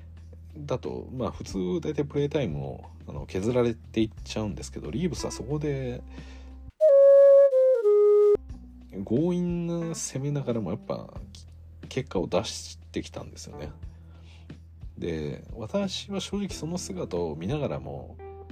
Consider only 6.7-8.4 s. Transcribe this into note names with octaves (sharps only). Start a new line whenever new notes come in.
D#5
C#5
C5
A#4
G#4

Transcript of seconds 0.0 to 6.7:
だとまあ普通大体プレータイムをあの削られていっちゃうんですけどリーブスはそこで